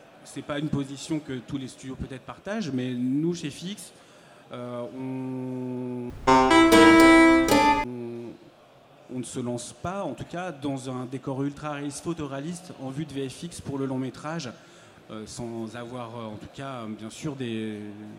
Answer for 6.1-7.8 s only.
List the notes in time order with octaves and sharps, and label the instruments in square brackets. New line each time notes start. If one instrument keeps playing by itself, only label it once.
[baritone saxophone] C3
E4
[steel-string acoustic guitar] G2 D#4 A#4 [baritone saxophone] E4
[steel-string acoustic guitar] C3
D4 G#4